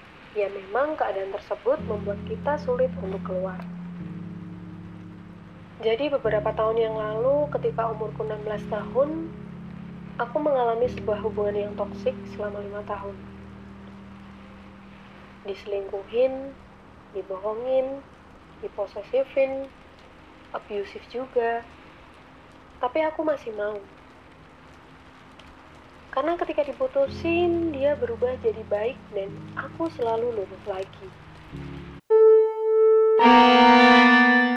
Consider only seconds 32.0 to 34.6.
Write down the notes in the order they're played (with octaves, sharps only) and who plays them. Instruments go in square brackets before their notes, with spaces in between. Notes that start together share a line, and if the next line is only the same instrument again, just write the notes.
[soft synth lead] A4
[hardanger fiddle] A#3 B3 [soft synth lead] A#5
[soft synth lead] A6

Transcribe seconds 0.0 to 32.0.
ya memang keadaan tersebut membuat kita sulit untuk keluar. Jadi beberapa tahun yang lalu ketika umurku 16 tahun, aku mengalami sebuah hubungan yang toksik selama lima tahun. Diselingkuhin, dibohongin, diposesifin, abusive juga. Tapi aku masih mau. Karena ketika diputusin, dia berubah jadi baik dan aku selalu luluh lagi.